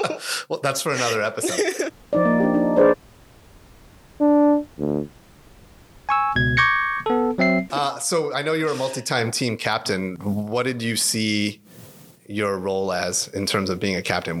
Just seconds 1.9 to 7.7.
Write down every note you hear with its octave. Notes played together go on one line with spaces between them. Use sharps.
F3 D#4 D5
A#3
D4 G4
D4 D#4
D4 G#4 B4 C5 D5
D4
D2
G#5 C#6 E6
C#2 B2 G#6
C#6 D6 G6 G#6 A#6 C#7
B3 A4
F#3 C4 E5 C7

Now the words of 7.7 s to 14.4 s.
Uh, so I know you're a multi-time team captain. What did you see your role as in terms of being a captain?